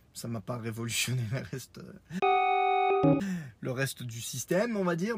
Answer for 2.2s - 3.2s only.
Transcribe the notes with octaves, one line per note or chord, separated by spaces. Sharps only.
G4 F#5 D#6
D#3 C#4